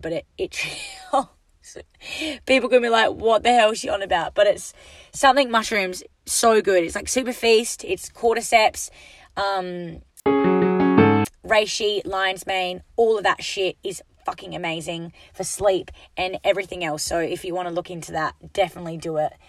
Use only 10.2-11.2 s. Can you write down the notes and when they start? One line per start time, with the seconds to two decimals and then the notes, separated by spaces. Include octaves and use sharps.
10.26 C#4 G#4
10.44 F#3
10.62 F#3
10.80 C#4
10.98 G#2 A4